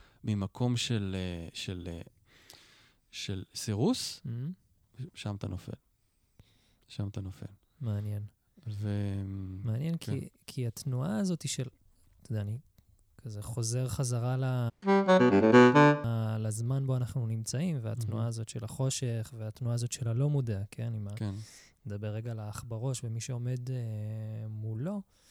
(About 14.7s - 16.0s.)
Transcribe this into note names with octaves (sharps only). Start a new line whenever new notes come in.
G3
F#3
B2
G2
A2
B2
D3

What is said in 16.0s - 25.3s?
לזמן בו אנחנו נמצאים, והתנועה מהמם. הזאת של החושך, והתנועה הזאת של הלא מודע, כן? אם כן, נדבר רגע על האח בראש ומי שעומד אה, מולו,